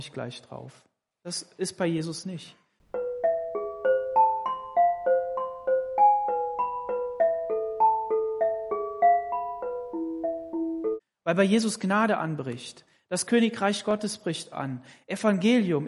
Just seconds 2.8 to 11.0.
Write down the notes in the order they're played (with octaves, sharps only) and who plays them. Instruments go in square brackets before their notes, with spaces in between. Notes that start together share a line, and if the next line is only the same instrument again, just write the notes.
[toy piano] B4
E5
G#4
C5
A5
C6
F5
C5
C6
C5
G#5
B4
B5
B4
E5
A4
A5
A4
E5
G#4
F5
B5
B4
E4
E5
E4
A4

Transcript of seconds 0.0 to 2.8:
ich gleich drauf. Das ist bei Jesus nicht,